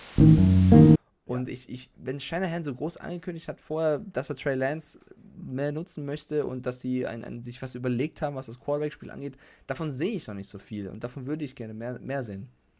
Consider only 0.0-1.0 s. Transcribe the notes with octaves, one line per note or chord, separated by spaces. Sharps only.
A1 D#3
F#2
A1 D#3 A#3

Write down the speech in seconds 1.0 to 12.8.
Und ja. ich, ich, wenn Shanahan so groß angekündigt hat vorher, dass er Trey Lance mehr nutzen möchte und dass sie ein, ein, sich was überlegt haben, was das Quarterback-Spiel angeht, davon sehe ich noch nicht so viel und davon würde ich gerne mehr, mehr sehen.